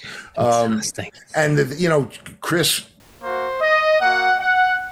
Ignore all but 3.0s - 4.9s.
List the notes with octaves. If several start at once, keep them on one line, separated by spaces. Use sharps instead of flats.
A#3 F#4 C5
D#5
A#3 F#4 F#5
F#5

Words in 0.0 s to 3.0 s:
Um, and, the, you know, Chris